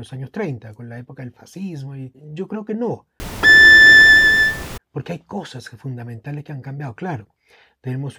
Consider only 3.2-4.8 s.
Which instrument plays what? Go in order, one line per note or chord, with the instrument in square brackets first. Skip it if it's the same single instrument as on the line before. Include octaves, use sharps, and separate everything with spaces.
[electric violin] A6